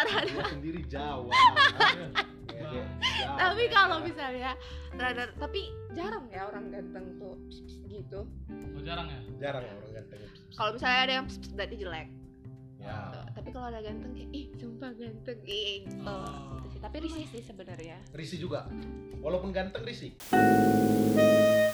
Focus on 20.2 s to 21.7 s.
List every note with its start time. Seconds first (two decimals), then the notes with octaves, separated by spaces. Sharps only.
20.33 G#1 A2 F#4
21.16 D#5